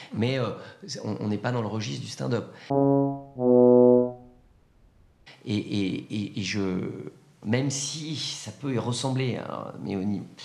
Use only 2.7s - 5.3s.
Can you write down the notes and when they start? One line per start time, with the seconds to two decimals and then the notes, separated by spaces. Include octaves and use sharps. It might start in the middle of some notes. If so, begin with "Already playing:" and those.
Already playing: C#3
3.38 B2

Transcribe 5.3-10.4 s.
Et, et- et- je, même si ça peut y ressembler, hein, mais